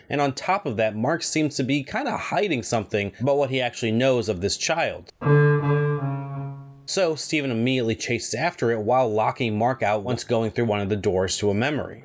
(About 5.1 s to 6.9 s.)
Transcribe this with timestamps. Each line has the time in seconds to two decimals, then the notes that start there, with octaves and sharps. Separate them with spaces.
5.22 D3
5.62 D3
6.00 C#3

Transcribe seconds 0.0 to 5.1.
And on top of that, Mark seems to be kind of hiding something about what he actually knows of this child.